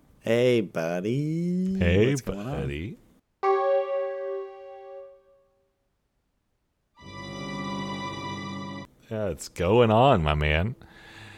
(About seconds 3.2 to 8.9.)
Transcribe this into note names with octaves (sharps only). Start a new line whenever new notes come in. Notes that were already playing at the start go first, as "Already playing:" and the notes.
G4 C#5
G1 C2 C#3 B5 D6 B6